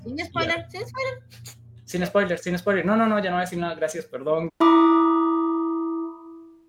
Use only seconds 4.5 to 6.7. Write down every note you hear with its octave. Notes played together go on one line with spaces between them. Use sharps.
E4 E5 A#5 B5 D6 D#6